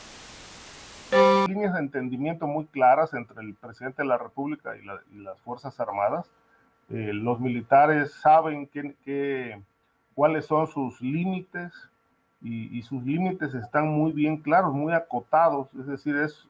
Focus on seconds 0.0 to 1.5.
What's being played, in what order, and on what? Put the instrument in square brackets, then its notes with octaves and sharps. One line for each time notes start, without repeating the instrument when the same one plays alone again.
[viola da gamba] G3 [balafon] C5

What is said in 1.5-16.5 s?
líneas de entendimiento muy claras entre el presidente de la República y, las Fuerzas Armadas. Eh, los militares saben que, cuáles son sus límites y, sus límites están muy bien claros, muy acotados. Es decir, es